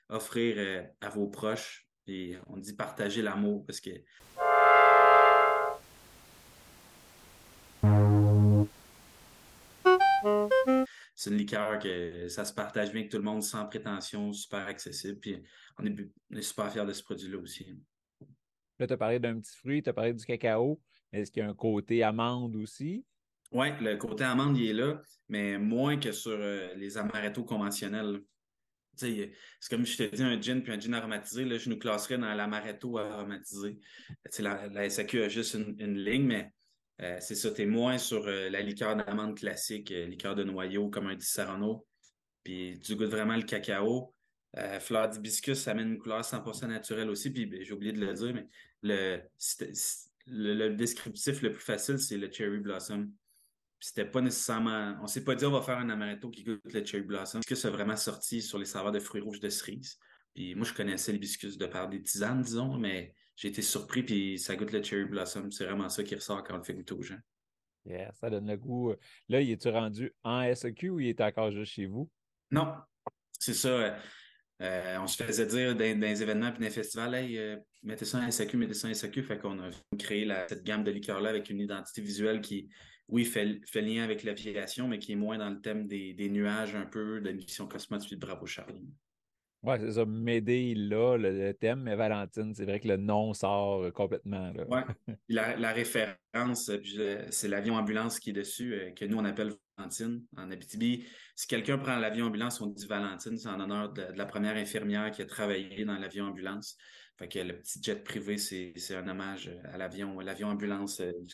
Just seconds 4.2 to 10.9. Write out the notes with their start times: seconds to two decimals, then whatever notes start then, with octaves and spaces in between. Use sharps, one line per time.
4.40 G#4 A4 C5 D5 E5 F5
7.83 G#2
9.85 F#4
10.00 G5
10.24 G#3
10.51 C5
10.67 C4